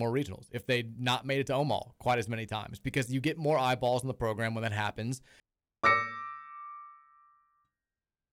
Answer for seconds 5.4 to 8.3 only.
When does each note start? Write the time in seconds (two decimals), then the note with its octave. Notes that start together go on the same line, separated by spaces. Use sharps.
5.84 D6 E6 A#6 C#7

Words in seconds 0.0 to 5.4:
more regionals, if they'd not made it to Omaha quite as many times, because you get more eyeballs in the program when that happens,